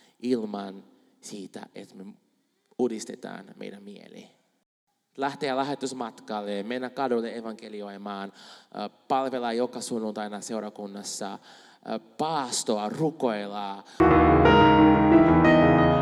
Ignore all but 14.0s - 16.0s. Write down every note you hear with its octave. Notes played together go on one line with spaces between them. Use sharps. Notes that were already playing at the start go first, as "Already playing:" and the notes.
Already playing: D#2 E3 F#4
D#2
C#3
G#2 A#4
G#2
D#3
D#3
E3 E5
E2
E2 D#5
C#3
D#5